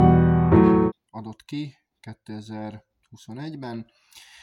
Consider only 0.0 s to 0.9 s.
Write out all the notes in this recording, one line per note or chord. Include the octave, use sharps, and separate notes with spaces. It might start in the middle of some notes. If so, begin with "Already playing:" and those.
Already playing: E2 B2 G3 F#5
A2 F#3 A3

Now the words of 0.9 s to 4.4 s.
adott ki 2021-ben.